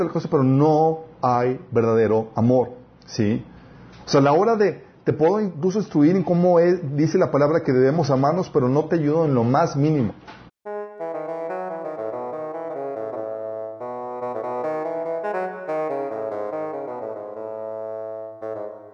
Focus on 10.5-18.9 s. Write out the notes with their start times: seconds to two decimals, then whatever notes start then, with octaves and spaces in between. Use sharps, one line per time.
10.65 G#3
11.00 E3
11.14 D#3
11.28 E3
11.49 F#3
11.69 E3
11.84 D#3
11.97 A2
12.12 B2
12.32 D#3
12.54 E3
12.69 D#3
12.75 C#3
12.96 A2
13.12 B2
13.16 A2
13.80 B2
14.21 B2
14.35 A2
14.43 B2
14.63 D#3
14.84 E3
15.05 E3
15.23 G#3
15.33 F#3
15.68 D#3
15.89 C#3
16.10 A2
16.31 G#2
16.53 D#3
16.73 C#3
16.87 B2
17.01 A2
17.15 G#2
17.36 A2
18.41 A2
18.55 G#2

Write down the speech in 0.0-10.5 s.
y tal cosa, pero no hay verdadero amor, ¿sí? O sea, a la hora de, te puedo incluso instruir en cómo dice la palabra que debemos amarnos, pero no te ayudo en lo más mínimo.